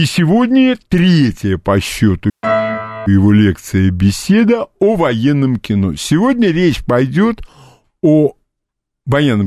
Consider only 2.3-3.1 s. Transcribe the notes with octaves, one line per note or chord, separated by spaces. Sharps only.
A2 E5
A2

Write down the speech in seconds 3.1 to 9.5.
его лекция беседа о военном кино. Сегодня речь пойдет о военном